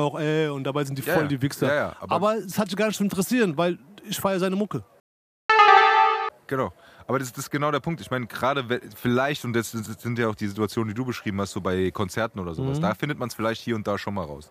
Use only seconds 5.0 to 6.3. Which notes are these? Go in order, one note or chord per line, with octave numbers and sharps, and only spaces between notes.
A4
G#4
G4
A4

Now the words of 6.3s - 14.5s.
Genau. Aber das, das ist genau der Punkt. Ich meine, gerade vielleicht, und das, das sind ja auch die Situationen, die du beschrieben hast, so bei Konzerten oder sowas, da findet man es vielleicht hier und da schon mal raus.